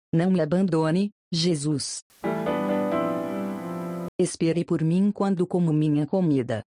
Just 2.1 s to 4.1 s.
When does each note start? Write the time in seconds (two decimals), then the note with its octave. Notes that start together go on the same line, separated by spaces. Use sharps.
2.24 E3 G3 A3
2.46 B3 D4
2.58 G3
2.69 B3 D4
2.92 F3 C4 E4
3.26 G3
3.59 F3